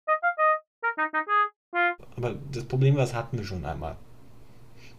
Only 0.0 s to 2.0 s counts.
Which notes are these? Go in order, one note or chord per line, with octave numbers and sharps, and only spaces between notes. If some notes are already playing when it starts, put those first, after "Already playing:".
D#5
F5
D#5
A#4
D#4
D#4
G#4
F4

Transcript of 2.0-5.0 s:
aber das Problem war, das hatten wir schon einmal.